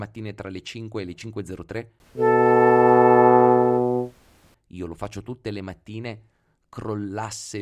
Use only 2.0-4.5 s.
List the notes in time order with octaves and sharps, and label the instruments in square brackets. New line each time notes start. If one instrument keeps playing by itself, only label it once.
[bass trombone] B2 [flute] A4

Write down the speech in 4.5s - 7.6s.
io lo faccio tutte le mattine, crollasse